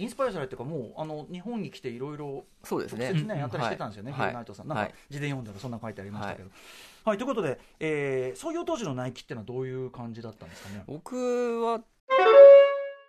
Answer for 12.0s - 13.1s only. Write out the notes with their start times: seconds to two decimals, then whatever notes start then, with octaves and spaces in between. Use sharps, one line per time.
12.11 C5
12.18 F#4
12.26 A4
12.33 C#5